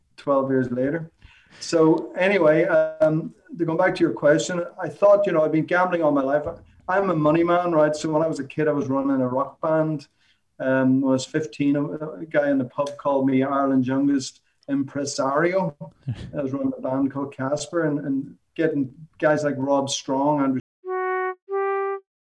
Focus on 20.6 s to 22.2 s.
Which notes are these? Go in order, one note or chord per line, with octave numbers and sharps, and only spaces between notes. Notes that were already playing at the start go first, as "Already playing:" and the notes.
F#4
G4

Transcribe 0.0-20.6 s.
12 years later. So anyway, um, to go back to your question, I thought, you know, I've been gambling all my life. I'm a money man, right? So when I was a kid, I was running a rock band. Um, when I was 15, a guy in the pub called me Ireland's youngest impresario. I was running a band called Casper and, and getting guys like Rob Strong, Andrew